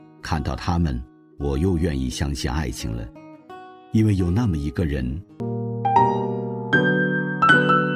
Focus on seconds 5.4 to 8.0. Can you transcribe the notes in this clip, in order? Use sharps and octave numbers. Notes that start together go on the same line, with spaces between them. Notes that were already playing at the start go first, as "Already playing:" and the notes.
Already playing: A#2 G3 A#3
G5
B2 G3 A#3 A#5
D3 F#3 B3 G6
E6
D3 F#3 B3 F#6
E6